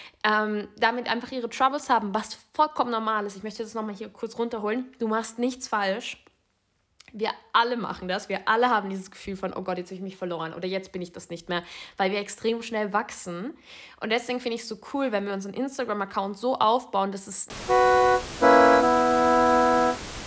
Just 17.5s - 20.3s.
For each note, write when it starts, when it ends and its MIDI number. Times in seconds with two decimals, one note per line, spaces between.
17.69 18.15 66
17.69 18.15 71
18.42 18.79 58
18.42 18.79 61
18.42 18.79 64
18.42 18.79 71
18.82 19.90 59
18.82 19.90 64